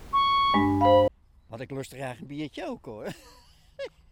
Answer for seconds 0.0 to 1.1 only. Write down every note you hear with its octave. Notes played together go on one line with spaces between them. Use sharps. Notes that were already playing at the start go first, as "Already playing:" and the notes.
C#6
G2 G#3 D4
C5 F5 B5